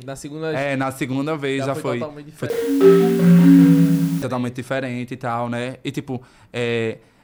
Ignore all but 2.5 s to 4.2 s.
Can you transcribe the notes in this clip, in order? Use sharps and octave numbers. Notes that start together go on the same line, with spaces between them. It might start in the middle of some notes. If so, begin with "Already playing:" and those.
Already playing: A#4
C#4
F3 G4
A#3
F3
C#4
E3
G3
E3